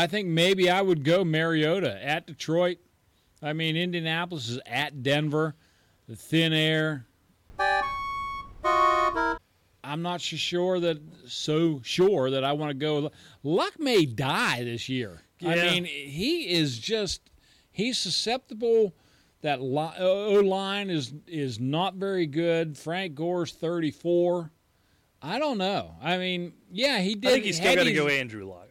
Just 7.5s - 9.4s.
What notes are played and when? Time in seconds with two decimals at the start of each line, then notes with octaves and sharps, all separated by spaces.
7.59 G4 D5 G5 G#5
7.82 C#6
8.64 F4 F#4 D#5 C#6
9.15 E4 A#4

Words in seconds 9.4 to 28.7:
I'm not so sure that so sure that I want to go. Luck may die this year. I mean, he is just he's susceptible. That O line is is not very good. Frank Gore's 34. I don't know. I mean, yeah, he did. I think he's still got to go Andrew Luck.